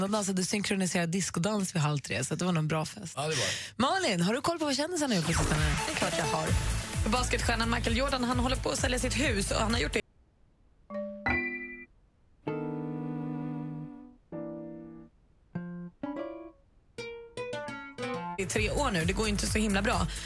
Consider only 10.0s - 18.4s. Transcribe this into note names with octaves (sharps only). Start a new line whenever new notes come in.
G#3 D5
B3 F4 B6 D7
D#3 B3 D4 A4
E3 A#3 D4
F3
C#4 D4 B5
E4 F4 C#5 D5
A#4
B4
D4
C#4
B3 C4
F3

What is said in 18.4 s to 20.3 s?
i tre år nu. Det går inte så himla bra.